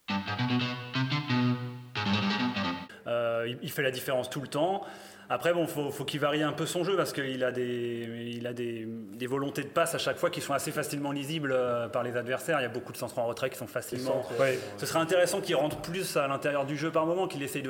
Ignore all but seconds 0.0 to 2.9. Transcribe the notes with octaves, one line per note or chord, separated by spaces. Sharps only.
G2
G#2
B2
B2
B2
C3
D3
B2
G#2
G2
G#2
G2
G#2
B2
G2
F2